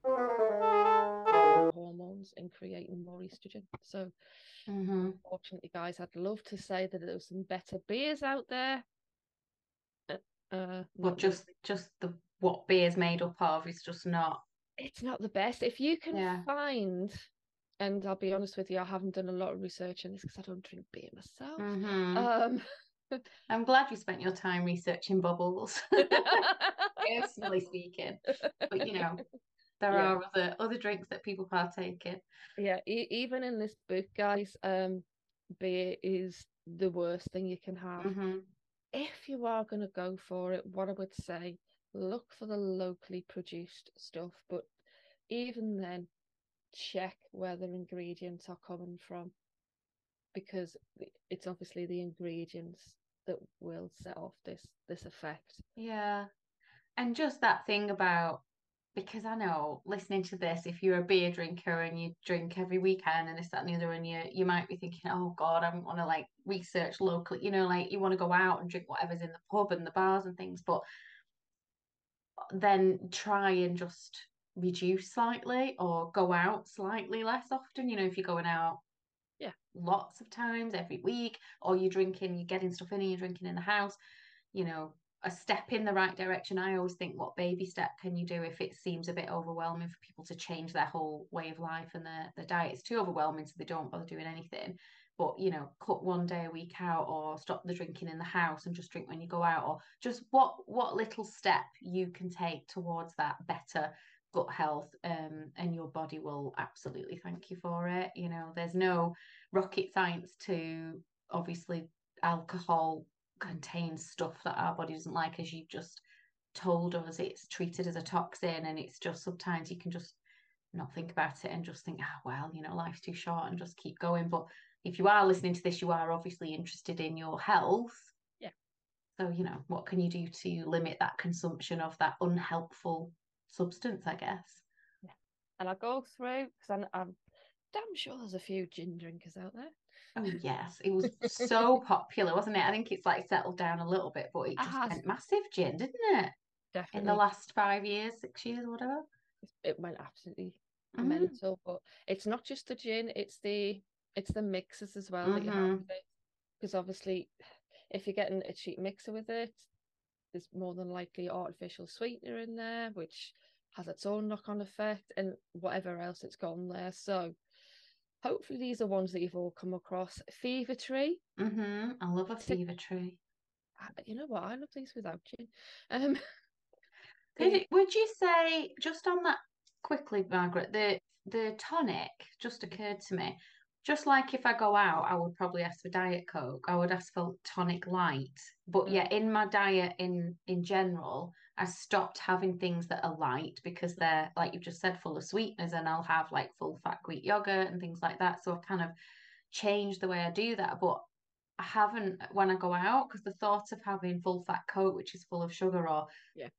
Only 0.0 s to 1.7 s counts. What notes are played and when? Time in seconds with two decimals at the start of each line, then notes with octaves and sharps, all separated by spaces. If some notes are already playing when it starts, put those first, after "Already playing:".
0.04 C4
0.16 B3
0.27 A#3
0.38 A3
0.49 G#3
0.61 A4
0.73 G#4
0.84 A4
1.26 A4
1.32 E3 G#4
1.43 D#3
1.53 E3